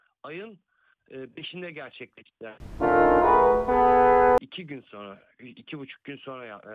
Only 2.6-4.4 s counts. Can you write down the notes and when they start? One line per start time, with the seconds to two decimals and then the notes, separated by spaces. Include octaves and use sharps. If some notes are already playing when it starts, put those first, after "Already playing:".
2.80 D3 A3 C#4 D#4 F4 A#4
3.22 A3 F#4 G#4 A#4 B4
3.68 B3 G#4 A4 B4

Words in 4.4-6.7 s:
İki gün sonra, iki buçuk gün sonra